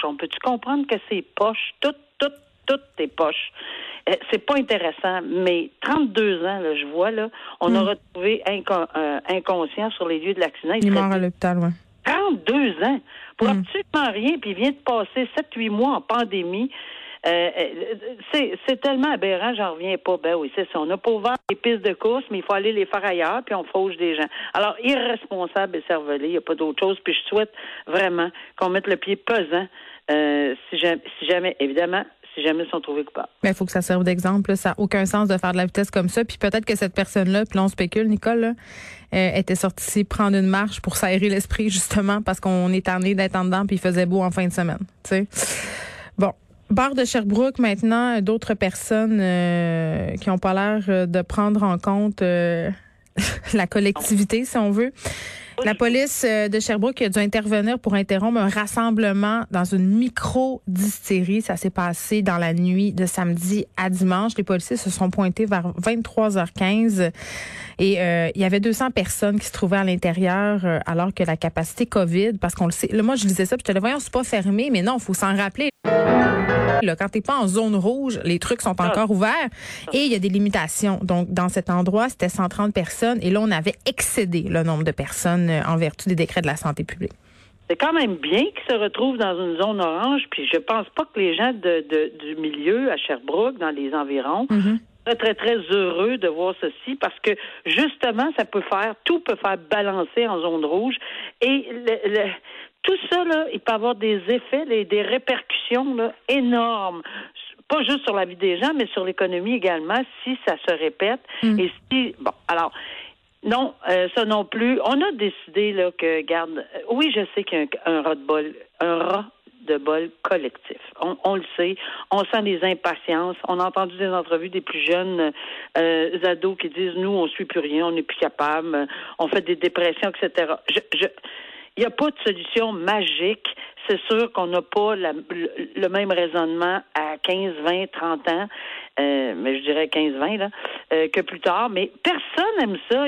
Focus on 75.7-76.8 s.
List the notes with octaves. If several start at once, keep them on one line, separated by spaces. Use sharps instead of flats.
E3 G#3 A4 A#4 E5
A1 E2 F#3 B3
G4 F#6 A6
C2 B6
A#1 G#4 B4 F#6 G#6
C#5 D#5 F5 A#5 G6 A6